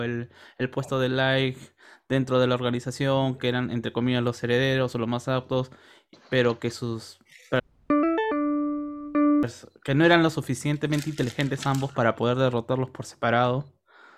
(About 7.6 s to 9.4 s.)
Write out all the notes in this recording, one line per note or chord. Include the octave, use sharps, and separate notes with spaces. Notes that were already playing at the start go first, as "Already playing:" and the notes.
D4
E4
A4
D4
D4